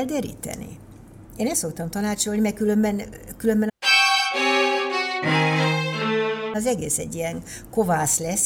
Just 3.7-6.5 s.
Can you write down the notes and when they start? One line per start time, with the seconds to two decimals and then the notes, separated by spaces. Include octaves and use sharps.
3.84 F#5 G5 C#6 E6 G6
4.34 C4 G4 C#5 G#5
4.91 F#4
5.24 D#3 C4 G#5
5.59 C5
5.98 A3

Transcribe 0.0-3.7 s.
deríteni. Én ezt szoktam tanácsolni, mert különben, különben